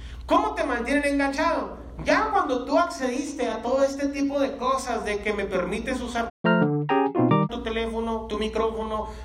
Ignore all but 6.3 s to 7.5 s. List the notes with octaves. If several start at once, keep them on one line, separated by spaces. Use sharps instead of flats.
F3 A3 C5 A#5 F6
D3
C#4 G4 G#4 G5 G#5 A#5
B2 C4 D#4 F4 F#4
D#3 G3 A#5 D6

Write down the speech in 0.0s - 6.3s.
¿Cómo te mantienen enganchado? Ya cuando tú accediste a todo este tipo de cosas, de que me permites usar